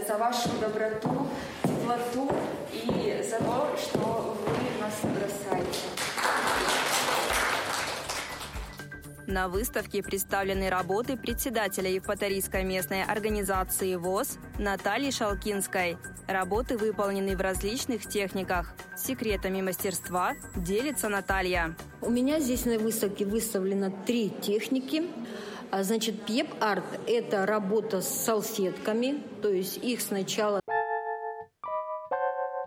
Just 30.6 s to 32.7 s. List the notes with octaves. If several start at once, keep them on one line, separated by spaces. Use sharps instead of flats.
A4 F5 G#5 A5 A6
D#5 B5 D6
C5 C#5 F#5 A5 C6 G6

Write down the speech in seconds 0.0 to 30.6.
за вашу доброту, теплоту и за то, что вы нас бросаете. На выставке представлены работы председателя Евпаторийской местной организации ВОЗ Натальи Шалкинской. Работы выполнены в различных техниках. Секретами мастерства делится Наталья. У меня здесь на выставке выставлено три техники. А, значит, пьеп-арт– это работа с салфетками, то есть их сначала